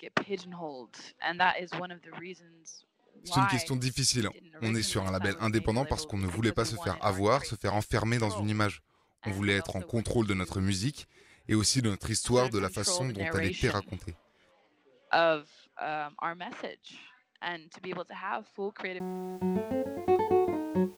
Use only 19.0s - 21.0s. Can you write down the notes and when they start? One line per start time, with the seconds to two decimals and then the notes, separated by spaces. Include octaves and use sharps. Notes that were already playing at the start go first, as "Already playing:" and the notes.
Already playing: F#3
19.41 F#3
19.55 A3
19.71 C4
19.86 C#4
19.97 F4
20.08 F#4
20.19 A4
20.31 F#4
20.48 F4
20.53 D#4
20.75 F#3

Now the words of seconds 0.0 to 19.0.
get pigeonholed. And that is one of the reasons C'est une question difficile. On est sur un label indépendant parce qu'on ne voulait pas se faire avoir, se faire enfermer dans une image. On voulait être en contrôle de notre musique et aussi de notre histoire, de la façon dont elle était racontée.